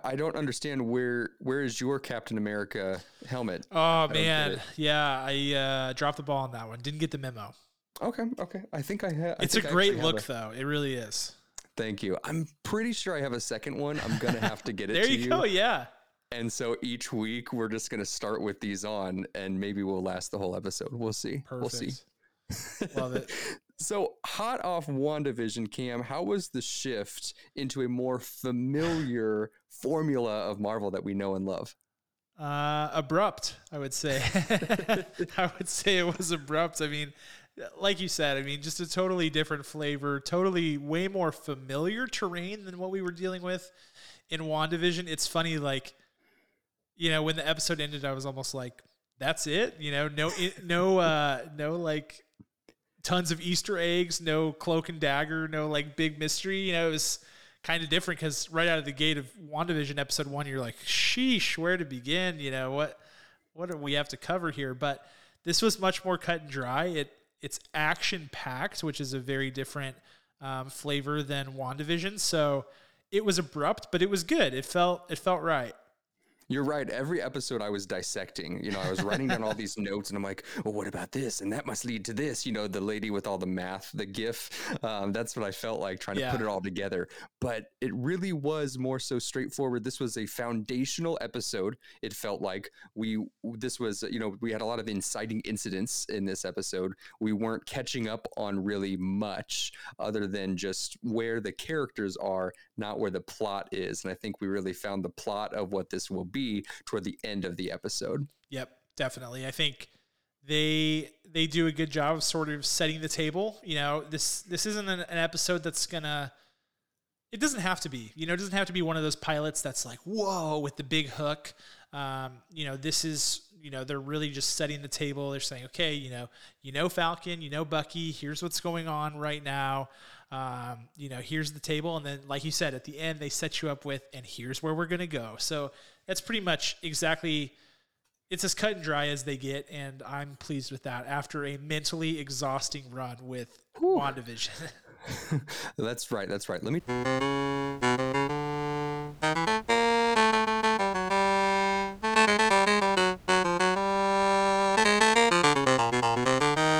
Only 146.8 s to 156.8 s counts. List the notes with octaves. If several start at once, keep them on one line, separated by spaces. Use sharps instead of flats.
B2
C3
C#3
B2
C3
C#3
D3
D#3
E3
A3
A#3
A3
A3
A3
A3
G3
F#3
G3
A3
A3
G#3
A3
G3
G#3
G3
F#3
F#3
F3
F#3
G3
A3
G#3
A3
A#3
F3
D3
C#3
C3
A#2
B2
A#2
B2
C3
D3
D#3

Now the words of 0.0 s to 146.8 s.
I don't understand where where is your Captain America helmet? Oh man, yeah, I uh, dropped the ball on that one. Didn't get the memo. Okay, okay. I think I have. It's a great look, a, though. It really is. Thank you. I'm pretty sure I have a second one. I'm gonna have to get it. there you, you go. Yeah. And so each week we're just gonna start with these on, and maybe we'll last the whole episode. We'll see. Perfect. We'll see. Love it. so hot off WandaVision, Cam, how was the shift into a more familiar formula of Marvel that we know and love? Uh, abrupt, I would say. I would say it was abrupt. I mean, like you said, I mean, just a totally different flavor, totally way more familiar terrain than what we were dealing with in WandaVision. It's funny, like, you know, when the episode ended, I was almost like, that's it, you know, no, no, uh, no, like tons of Easter eggs, no cloak and dagger, no like big mystery. You know, it was kind of different because right out of the gate of WandaVision episode one, you're like, sheesh, where to begin? You know, what what do we have to cover here? But this was much more cut and dry. It it's action packed, which is a very different um, flavor than WandaVision. So it was abrupt, but it was good. It felt it felt right. You're right. Every episode I was dissecting, you know, I was writing down all these notes and I'm like, well, what about this? And that must lead to this, you know, the lady with all the math, the GIF. Um, that's what I felt like trying yeah. to put it all together. But it really was more so straightforward. This was a foundational episode. It felt like we, this was, you know, we had a lot of inciting incidents in this episode. We weren't catching up on really much other than just where the characters are, not where the plot is. And I think we really found the plot of what this will be be toward the end of the episode. Yep, definitely. I think they they do a good job of sort of setting the table. You know, this this isn't an, an episode that's gonna. It doesn't have to be. You know, it doesn't have to be one of those pilots that's like whoa with the big hook. Um, you know, this is you know they're really just setting the table. They're saying, okay, you know, you know Falcon, you know Bucky. Here's what's going on right now. Um, you know, here's the table, and then like you said, at the end they set you up with, and here's where we're gonna go. So that's pretty much exactly it's as cut and dry as they get, and I'm pleased with that after a mentally exhausting run with Whew. WandaVision. that's right. That's right. Let me